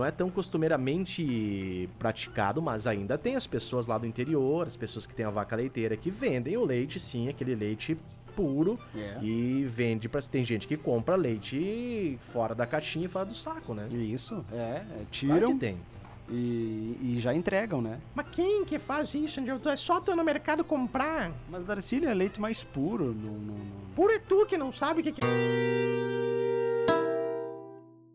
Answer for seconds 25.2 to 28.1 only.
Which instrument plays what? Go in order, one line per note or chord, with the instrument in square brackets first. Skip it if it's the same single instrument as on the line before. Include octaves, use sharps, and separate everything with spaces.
[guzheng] B2 [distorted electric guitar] G4 [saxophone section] A#4
[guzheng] E4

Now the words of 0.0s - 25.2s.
é tão costumeiramente praticado, mas ainda tem as pessoas lá do interior, as pessoas que têm a vaca leiteira que vendem o leite, sim, aquele leite puro É. e vende para tem gente que compra leite fora da caixinha e fora do saco, né? Isso, é, é, Claro tiram que tem. e, e já entregam, né? Mas quem que faz isso? É só tu ir no mercado comprar. Mas Darcília é leite mais puro, não, não, não, Puro é tu que não sabe o que que